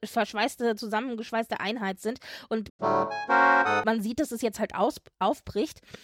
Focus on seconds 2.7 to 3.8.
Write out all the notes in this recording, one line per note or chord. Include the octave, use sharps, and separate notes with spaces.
A2 D3 F#3 G3 A3
G#5
A#3 C#4 F#4 A#4 C5
G#2 A4 F#5 D#6